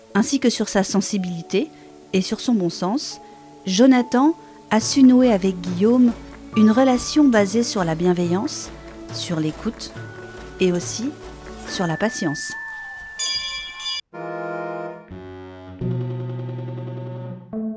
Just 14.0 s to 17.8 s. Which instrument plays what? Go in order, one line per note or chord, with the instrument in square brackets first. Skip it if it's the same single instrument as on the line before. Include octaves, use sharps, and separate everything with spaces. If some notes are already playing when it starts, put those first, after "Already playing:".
[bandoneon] E3 G#3 F4 A#4
[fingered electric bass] F#2
[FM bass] B2 [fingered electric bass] F3 F#3
[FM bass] A3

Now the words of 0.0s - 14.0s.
ainsi que sur sa sensibilité et sur son bon sens, Jonathan a su nouer avec Guillaume une relation basée sur la bienveillance, sur l'écoute et aussi sur la patience.